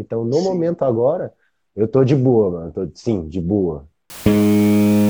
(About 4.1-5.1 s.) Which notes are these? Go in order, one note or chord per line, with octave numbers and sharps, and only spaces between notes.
G#2